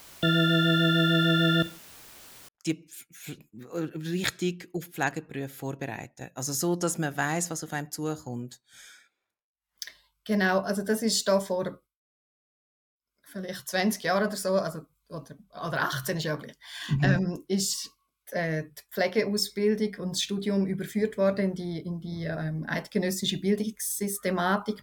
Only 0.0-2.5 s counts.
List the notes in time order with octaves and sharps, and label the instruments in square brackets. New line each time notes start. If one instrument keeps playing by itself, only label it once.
[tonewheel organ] E3 F6 A6